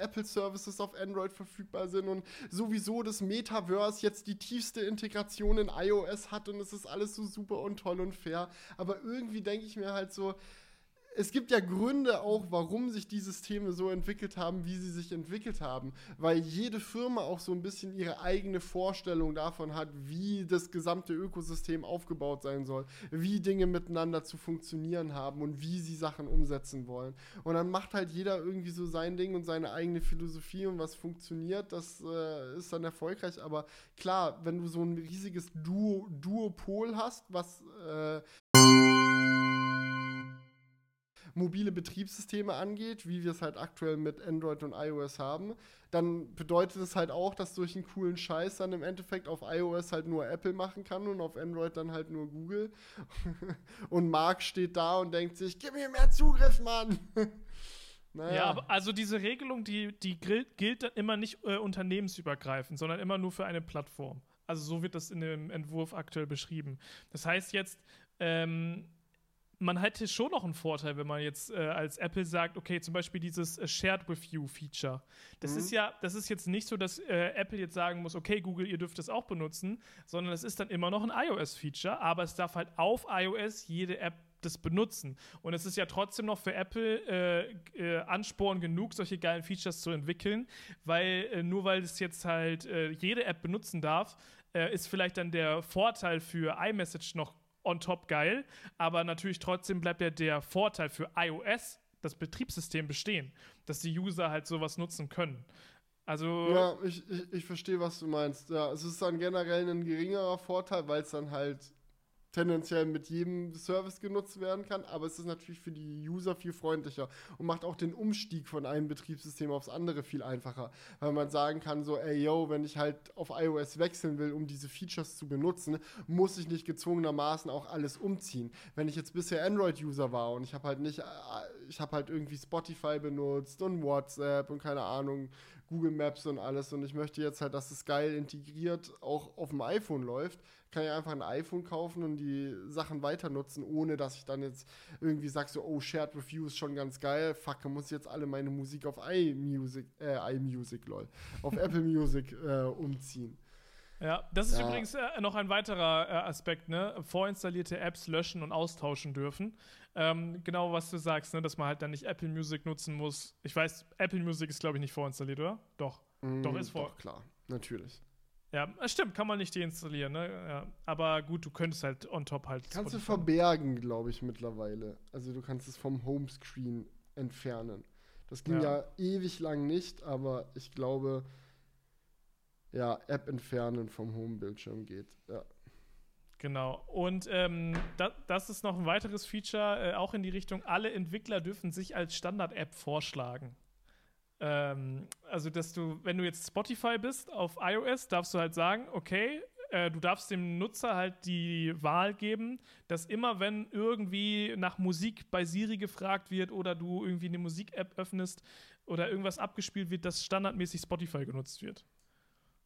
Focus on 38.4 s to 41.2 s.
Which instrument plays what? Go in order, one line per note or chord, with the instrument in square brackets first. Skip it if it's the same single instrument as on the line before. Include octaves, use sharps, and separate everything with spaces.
[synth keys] C3 C6 F#6 C7 D7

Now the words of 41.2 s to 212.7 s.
mobile Betriebssysteme angeht, wie wir es halt aktuell aktuell mit Android und iOS haben, dann bedeutet es halt auch, dass durch einen coolen Scheiß dann im Endeffekt auf iOS halt nur Apple machen kann und auf Android dann halt nur Google. und Mark steht da und denkt sich, gib mir mehr Zugriff, Mann. Naja. Ja, also diese Regelung, die, die gilt, gilt dann immer nicht äh, unternehmensübergreifend, sondern immer nur für eine Plattform. Also so wird das in dem Entwurf aktuell beschrieben. Das heißt jetzt, ähm, man hätte schon noch einen Vorteil, wenn man jetzt äh, als Apple sagt, okay, zum Beispiel dieses äh, Shared with You Feature. Das mhm. ist ja, das ist jetzt nicht so, dass äh, Apple jetzt sagen muss, okay, Google, ihr dürft es auch benutzen, sondern es ist dann immer noch ein iOS-Feature, aber es darf halt auf iOS jede App das benutzen. Und es ist ja trotzdem noch für Apple äh, äh, Ansporn genug, solche geilen Features zu entwickeln, weil äh, nur weil es jetzt halt äh, jede App benutzen darf, äh, ist vielleicht dann der Vorteil für iMessage noch on top geil, aber natürlich trotzdem bleibt ja der Vorteil für iOS, das Betriebssystem bestehen, dass die User halt sowas nutzen können. Also. Ja, ich, ich, ich verstehe, was du meinst. Ja, es ist dann generell ein geringerer Vorteil, weil es dann halt tendenziell mit jedem Service genutzt werden kann, aber es ist natürlich für die User viel freundlicher und macht auch den Umstieg von einem Betriebssystem aufs andere viel einfacher, weil man sagen kann so, ey yo, wenn ich halt auf iOS wechseln will, um diese Features zu benutzen, muss ich nicht gezwungenermaßen auch alles umziehen. Wenn ich jetzt bisher Android-User war und ich habe halt nicht, äh, ich habe halt irgendwie Spotify benutzt und WhatsApp und keine Ahnung, Google Maps und alles und ich möchte jetzt halt, dass es geil integriert auch auf dem iPhone läuft, kann ich einfach ein iPhone kaufen und die Sachen weiter nutzen, ohne dass ich dann jetzt irgendwie sage so, oh, Shared Review ist schon ganz geil, fuck, muss jetzt alle meine Musik auf iMusic, äh, iMusic, lol, auf Apple Music äh, umziehen. Ja, das ist ja. übrigens äh, noch ein weiterer äh, Aspekt, ne? Vorinstallierte Apps löschen und austauschen dürfen. Ähm, genau, was du sagst, ne? dass man halt dann nicht Apple Music nutzen muss. Ich weiß, Apple Music ist, glaube ich, nicht vorinstalliert, oder? Doch. Mm, doch, ist vor. Doch, klar, natürlich. Ja, stimmt, kann man nicht deinstallieren, ne? Ja, aber gut, du könntest halt on top halt. Kannst Spotify. du verbergen, glaube ich, mittlerweile. Also du kannst es vom Homescreen entfernen. Das ging ja. ja ewig lang nicht, aber ich glaube, ja, App entfernen vom Homebildschirm geht. Ja. Genau. Und ähm, da, das ist noch ein weiteres Feature, äh, auch in die Richtung, alle Entwickler dürfen sich als Standard-App vorschlagen. Ähm, also, dass du, wenn du jetzt Spotify bist auf iOS, darfst du halt sagen, okay, äh, du darfst dem Nutzer halt die Wahl geben, dass immer wenn irgendwie nach Musik bei Siri gefragt wird oder du irgendwie eine Musik-App öffnest oder irgendwas abgespielt wird, dass standardmäßig Spotify genutzt wird.